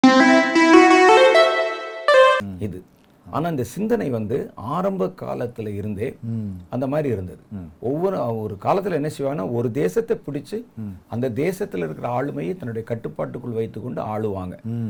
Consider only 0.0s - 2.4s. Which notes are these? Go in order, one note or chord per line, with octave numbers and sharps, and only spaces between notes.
C4
E4
E4
F#4
F#4
A4
C5
E5
D5
C5